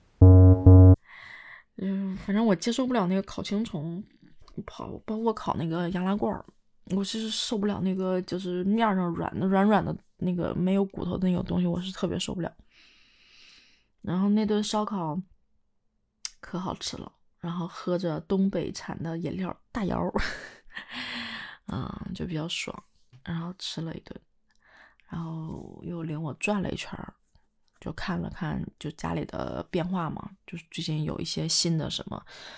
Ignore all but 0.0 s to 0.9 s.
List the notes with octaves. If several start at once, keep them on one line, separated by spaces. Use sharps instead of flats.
F#2
F#2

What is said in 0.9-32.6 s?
嗯，反正我接受不了那个烤青虫。跑，包括烤那个羊拉罐儿，我其实受不了那个，就是面上软的、软软的那个没有骨头的那个东西，我是特别受不了。然后那顿烧烤可好吃了，然后喝着东北产的饮料大窑，嗯， 就比较爽。然后吃了一顿，然后又领我转了一圈儿，就看了看就家里的变化嘛，就是最近有一些新的什么。